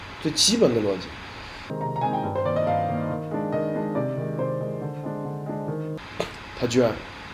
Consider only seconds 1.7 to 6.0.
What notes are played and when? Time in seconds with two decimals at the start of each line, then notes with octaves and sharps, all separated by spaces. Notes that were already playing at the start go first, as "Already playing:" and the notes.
Already playing: C3 D#3 G#3 C4 D#4 A#5
1.80 C3 A#5
1.96 A#5
2.01 D#3 G#3 C4 D#4 G#5
2.13 G5
2.24 G2
2.35 C5
2.45 D#3 A#3 D5
2.56 D#5
2.66 G2 F5
2.89 D#3 A#3
3.10 D#3
3.31 G#3 D4
3.52 D#3 D#5
3.75 G#3 D4
3.95 C3 D5
4.17 D#3 G#3
4.39 C3 C5
4.61 D#3 G#3
4.81 D3
5.04 G#3 D4
5.25 D3
5.46 G#3 D4
5.68 D#3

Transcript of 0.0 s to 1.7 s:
最基本的逻辑，